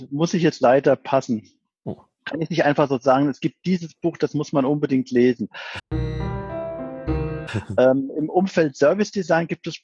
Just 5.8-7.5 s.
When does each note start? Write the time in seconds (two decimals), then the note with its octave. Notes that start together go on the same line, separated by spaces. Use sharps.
5.92 B1 B2 D#3
6.20 G3
6.49 E4
6.79 C4
7.07 C2 C3 D#3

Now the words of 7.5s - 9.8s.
ähm, Im Umfeld Service Design gibt es